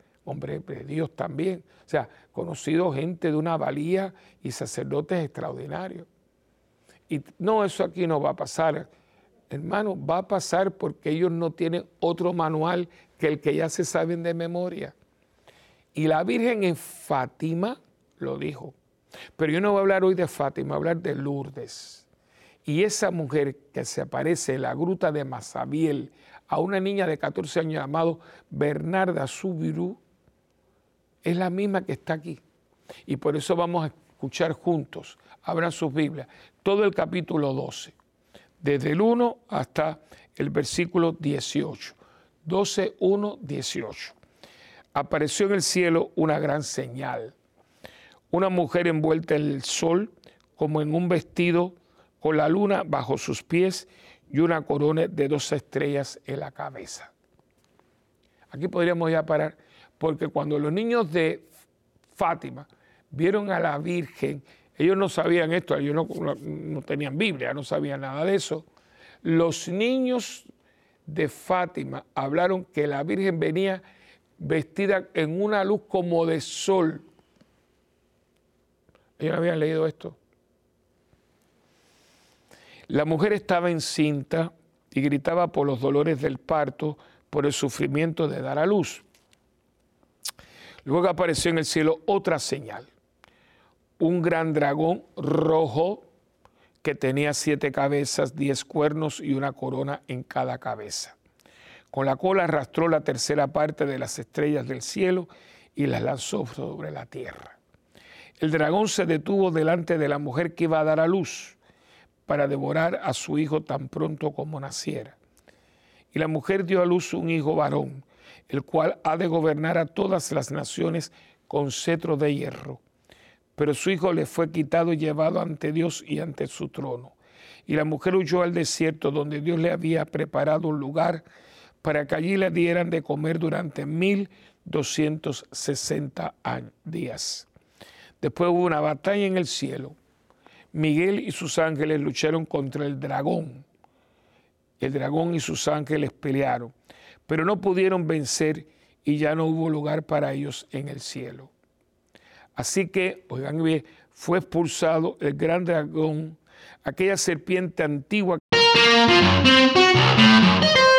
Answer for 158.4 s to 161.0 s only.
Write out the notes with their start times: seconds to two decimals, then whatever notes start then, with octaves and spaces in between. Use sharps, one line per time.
158.53 A#4
158.76 A#3
159.08 F3
159.22 F#2
159.45 C4
159.76 F#4
159.95 C2
160.17 A2
160.43 F#2
160.63 D#5
160.76 C5